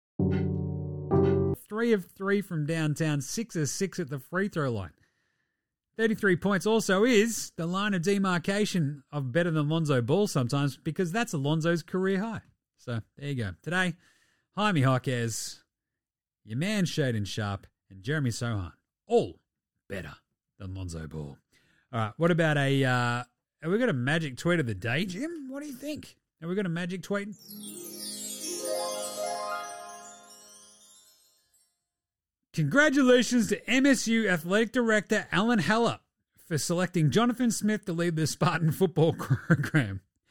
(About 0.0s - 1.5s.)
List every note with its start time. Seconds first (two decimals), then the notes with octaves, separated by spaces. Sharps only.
0.19 F#2 D3 G3
1.11 F#2 C#3 G3 E4 G4